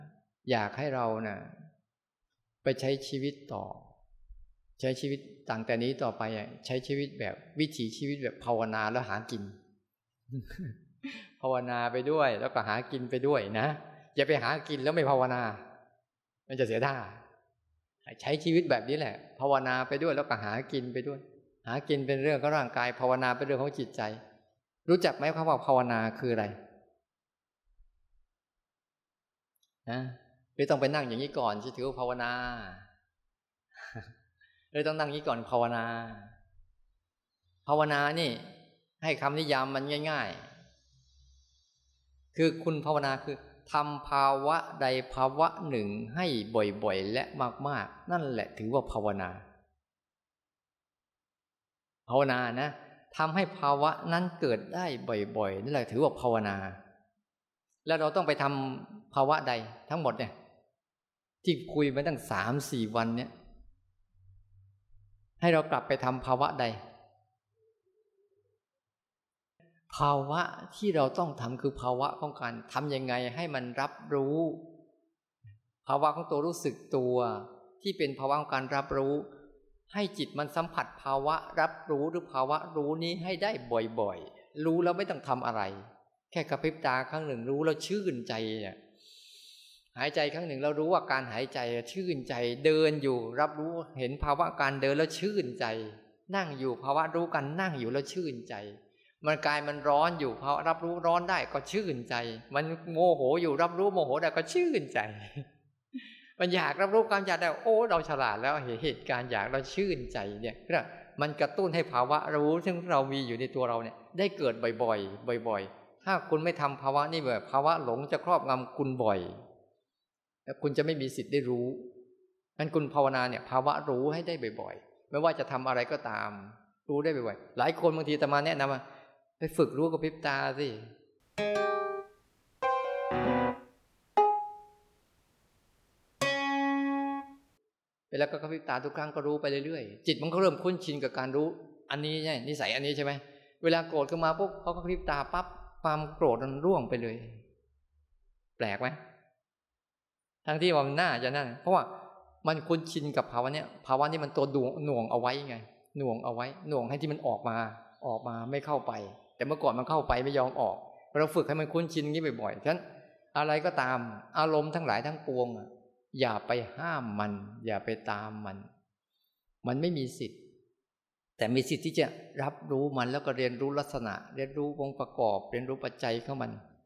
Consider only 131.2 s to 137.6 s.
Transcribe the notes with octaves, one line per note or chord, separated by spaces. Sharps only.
G#3
G4
B4 C5 G5 C6
B4 C#5 F#5
D#2 B2 F#4 F#5 G#5
B3 C4 B4 D5 F5
G#4
C#4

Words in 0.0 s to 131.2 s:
อยากให้เรานะ่ะไปใช้ชีวิตต่อใช้ชีวิตต่างแต่นี้ต่อไปใช้ชีวิตแบบวิถีชีวิตแบบภาวนาแล้วหากินภาวนาไปด้วย แล้วก็หากินไปด้วยนะอย่าไปหากินแล้วไม่ภาวนามันจะเสียท่าใช้ชีวิตแบบนี้แหละ ภาวนาไปด้วยแล้วก็หากินไปด้วยหากินเป็นเรื่องของร่างกาย ภาวนาเป็นเรื่องของจิตใจรู้จักไหมคำว่าภาวนาคืออะไรนะหรือต้องไปนั่งอย่างนี้ก่อนที่ถือว่าภาวนาหรือต้องนั่งนี้ก่อนภาวนาภาวนานี่ให้คำนิยามมันง่ายๆ คือคุณภาวนาคือทำภาวะใดภาวะหนึ่งให้บ่อยๆ และมากๆ นั่นแหละถือว่าภาวนาภาวนานะทำให้ภาวะนั้นเกิดได้บ่อยๆ นั่นแหละถือว่าภาวนาแล้วเราต้องไปทำภาวะใดทั้งหมดเนี่ยที่คุยมาตั้งสามสี่วันเนี่ยให้เรากลับไปทำภาวะใดภาวะที่เราต้องทำคือภาวะของการทำยังไงให้มันรับรู้ภาวะของตัวรู้สึกตัวที่เป็นภาวะของการรับรู้ให้จิตมันสัมผัสภาวะรับรู้หรือภาวะรู้นี้ให้ได้บ่อยๆ รู้แล้วไม่ต้องทำอะไรแค่กระพริบตาครั้งหนึ่งรู้แล้วชื่นใจเนี่ยหายใจครั้งหนึ่งเรารู้ว่าการหายใจชื่นใจเดินอยู่ รับรู้เห็นภาวะการเดินแล้วชื่นใจนั่งอยู่ภาวะรู้กันนั่งอยู่แล้วชื่นใจมันกายมันร้อนอยู่พอรับรู้ร้อนได้ก็ชื่นใจมันโมโหอยู่รับรู้โมโหได้ก็ชื่นใจมันอยากรับรู้ความอยากได้โอ้เราฉลาดแล้วเหตุการณ์อยากเราชื่นใจเนี่ยมันกระตุ้นให้ภาวะรู้ซึ่งเรามีอยู่ในตัวเราเนี่ยได้เกิดบ่อยๆบ่อย ๆ ถ้าคุณไม่ทำภาวะนี่แบบภาวะหลงจะครอบงำคุณบ่อยแล้วคุณจะไม่มีสิทธิ์ได้รู้งั้นคุณภาวนาเนี่ย ภาวะรู้ให้ได้บ่อย ๆ ไม่ว่าจะทำอะไรก็ตามรู้ได้บ่อยๆหลายคนบางทีตมาแนะนำว่าไปฝึกรู้กับพริบตาสิ